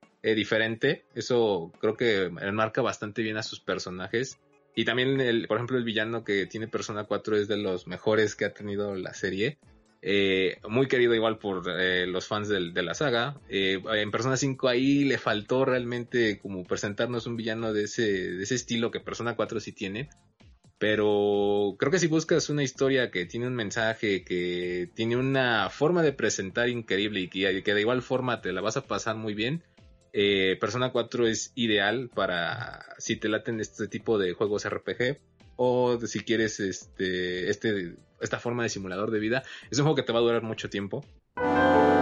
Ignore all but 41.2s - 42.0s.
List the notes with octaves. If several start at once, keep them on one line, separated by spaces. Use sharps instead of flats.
F#2 E3 B3 D4 B4
C5
A4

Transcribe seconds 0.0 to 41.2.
eh, diferente. Eso creo que enmarca bastante bien a sus personajes. Y también, el, por ejemplo, el villano que tiene Persona 4 es de los mejores que ha tenido la serie. Eh, muy querido igual por eh, los fans de, la saga. en Persona 5 ahí le faltó realmente como presentarnos un villano de ese, de ese estilo que Persona 4 sí tiene. Pero creo que si buscas una historia que tiene un mensaje, que tiene una forma de presentar increíble y que, que de igual forma te la vas a pasar muy bien, eh, Persona 4 es ideal para si te laten este tipo de juegos RPG o si quieres este, este, esta forma de simulador de vida. Es un juego que te va a durar mucho tiempo.